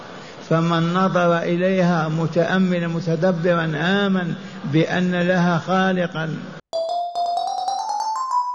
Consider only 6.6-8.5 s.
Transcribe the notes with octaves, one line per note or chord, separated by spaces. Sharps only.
E5
F5
F5
F5
F#5
G5
F#5
G5
A5
G#5
A5
C6
B5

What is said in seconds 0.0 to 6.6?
فمن نظر إليها متأملا متدبرا آمن بأن لها خالقا